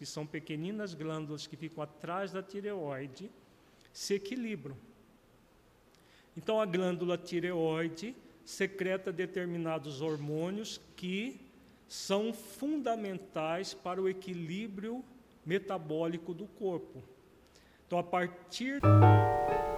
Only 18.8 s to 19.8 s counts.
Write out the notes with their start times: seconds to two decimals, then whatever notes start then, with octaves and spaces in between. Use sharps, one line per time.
18.83 G#2 G4 D5 E6 G#6
19.02 F4 G4 A#4 F#5 A5
19.48 G#4 A4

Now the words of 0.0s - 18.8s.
que são pequeninas glândulas que ficam atrás da tireoide, se equilibram. Então a glândula tireoide secreta determinados hormônios que são fundamentais para o equilíbrio metabólico do corpo. Então, a partir